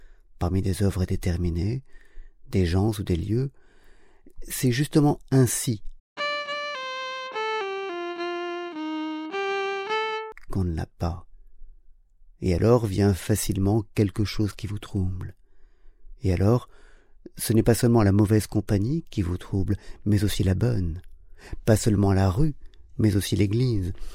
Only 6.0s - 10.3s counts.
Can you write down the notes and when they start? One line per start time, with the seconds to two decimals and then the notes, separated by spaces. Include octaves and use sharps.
6.18 D5
6.47 D5
6.75 C5
7.33 A4
7.61 G4
7.89 F4
8.18 F4
8.74 D#4
9.32 G4
9.88 A4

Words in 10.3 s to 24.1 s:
qu'on ne l'a pas. Et alors vient facilement quelque chose qui vous trouble. Et alors, ce n'est pas seulement la mauvaise compagnie qui vous trouble, mais aussi la bonne. Pas seulement la rue, mais aussi l'Église,